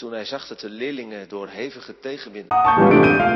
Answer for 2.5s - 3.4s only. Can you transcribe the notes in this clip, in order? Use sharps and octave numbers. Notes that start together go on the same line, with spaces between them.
F#5 A#5 D#6
A5 C#6 G6
E3 G3 G#3 B3 C#4 F4
C3 A3 D4 D7
G6 D7 D#7
F4 F5